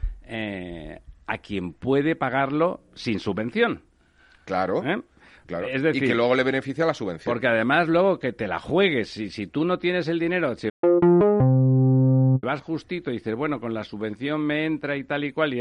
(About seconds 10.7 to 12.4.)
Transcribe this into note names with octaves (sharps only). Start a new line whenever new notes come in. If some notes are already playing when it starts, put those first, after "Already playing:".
F3
F3
G#3
C3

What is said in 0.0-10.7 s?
eh, a quien puede pagarlo sin subvención. Claro. Claro. y que luego le beneficia la subvención. Porque además luego que te la juegues, si, si tú no tienes el dinero, si